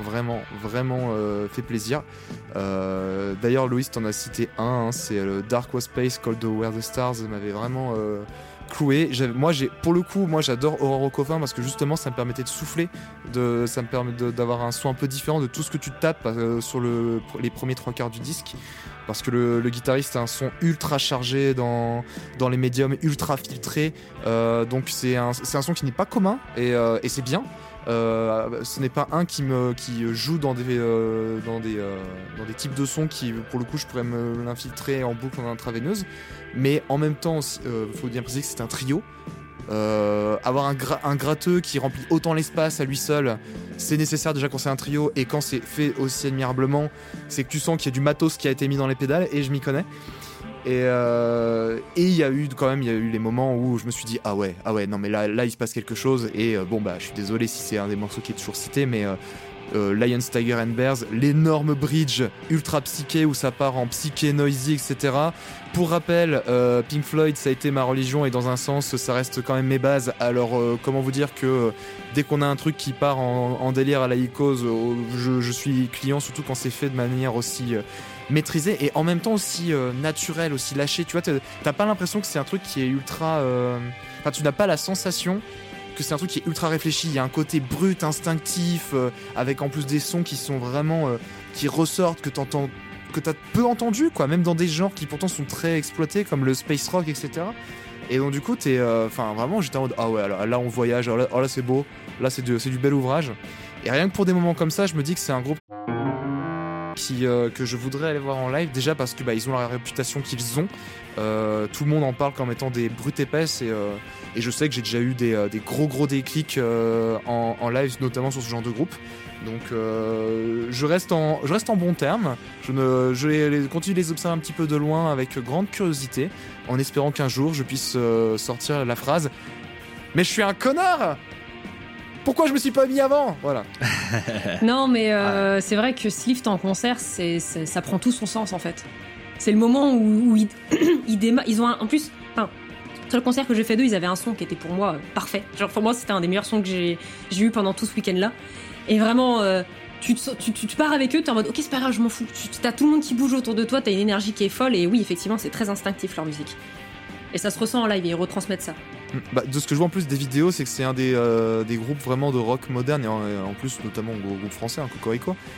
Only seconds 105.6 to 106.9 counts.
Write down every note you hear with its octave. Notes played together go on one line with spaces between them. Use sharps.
G#2
F2 A#2
C#3
F2 C3
C#3
E3